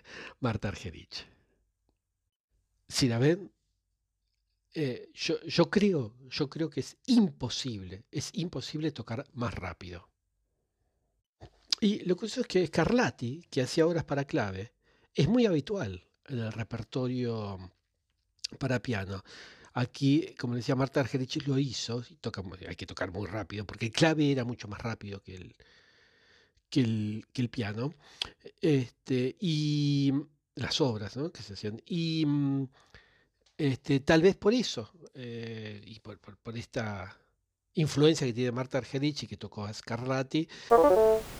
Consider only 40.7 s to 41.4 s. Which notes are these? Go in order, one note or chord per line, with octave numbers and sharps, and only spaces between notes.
A#3
E3
D4
F#3
A3